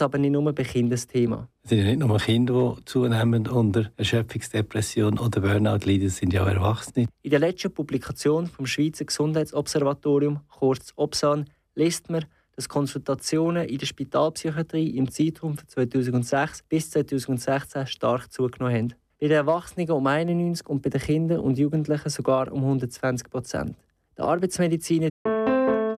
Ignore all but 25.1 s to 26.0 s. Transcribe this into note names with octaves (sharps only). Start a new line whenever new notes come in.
A3
C4
A3